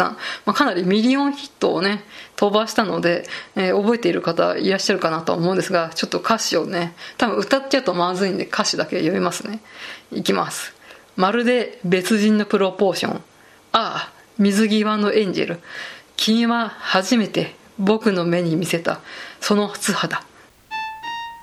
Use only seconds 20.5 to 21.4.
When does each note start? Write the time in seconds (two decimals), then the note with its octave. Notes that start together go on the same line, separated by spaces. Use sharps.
20.71 A5
21.03 A#5